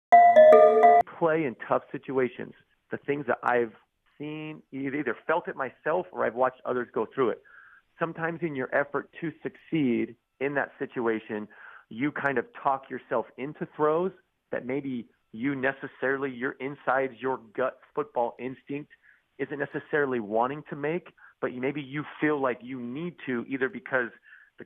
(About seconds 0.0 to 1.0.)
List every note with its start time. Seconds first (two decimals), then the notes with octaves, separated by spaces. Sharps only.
0.12 F5
0.36 D#5
0.52 A4
0.83 F5